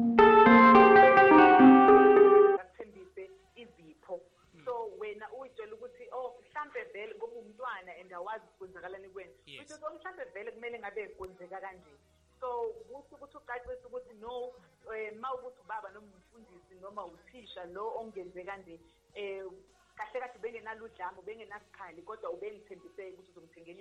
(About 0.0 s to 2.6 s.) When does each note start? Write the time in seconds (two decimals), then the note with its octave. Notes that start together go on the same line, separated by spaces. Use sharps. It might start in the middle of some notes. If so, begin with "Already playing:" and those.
Already playing: A#3
0.19 G#4 A4
0.46 A#3 C5
0.75 G4 G#4
0.96 G4
1.03 C5
1.17 G4
1.31 D#4
1.38 F#4
1.59 C4 G4
1.88 G#4
2.17 G#4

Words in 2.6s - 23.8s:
akuthembise izipho. So wena uyitshela ukuthi oh mhlampe vele ngoba umntwana and awazi kwenzakalani kwena Yes. uthi so mhlampe vele kumele ngabe kwenzeka kanje. So kuthi ukuthi ucacise ukuthi no um ma ukuthi ubaba noma umfundisi noma uthisha lo ongenze kanje um kahle kahle bengenalo udlame bengenasikhali kodwa ubengithembise ukuthi uzongithengela